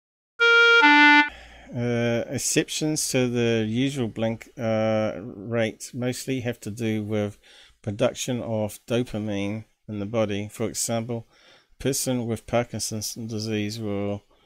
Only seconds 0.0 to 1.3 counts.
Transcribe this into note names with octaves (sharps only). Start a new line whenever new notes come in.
A#4
D4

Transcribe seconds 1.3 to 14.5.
Uh, exceptions to the usual blink uh, rate mostly have to do with production of dopamine in the body. For example, a person with Parkinson's disease will